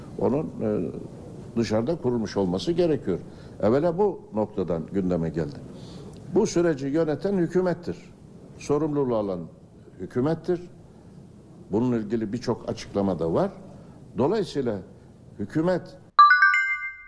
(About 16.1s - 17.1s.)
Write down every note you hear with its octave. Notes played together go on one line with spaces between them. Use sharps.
D6
F#6
G6
C7